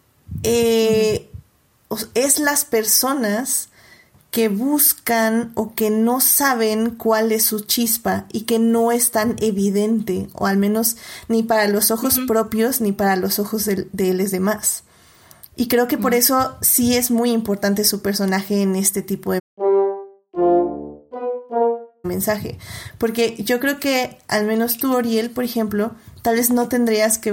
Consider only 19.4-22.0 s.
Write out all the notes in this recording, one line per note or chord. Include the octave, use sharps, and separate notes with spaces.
G3 G4
D2 D3 F3 F4
B3 B4
A#3 A#4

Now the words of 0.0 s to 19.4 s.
eh, es las personas que buscan o que no saben cuál es su chispa y que no es tan evidente, o al menos ni para los ojos propios ni para los ojos de, de los demás. Y creo que por eso sí es muy importante su personaje en este tipo de